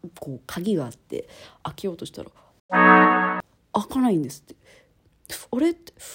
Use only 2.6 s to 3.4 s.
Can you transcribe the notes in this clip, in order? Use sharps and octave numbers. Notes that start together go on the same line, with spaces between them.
F#3 B3 D#4 A4 C#5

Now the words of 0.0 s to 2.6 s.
こう鍵があって開けようとしたら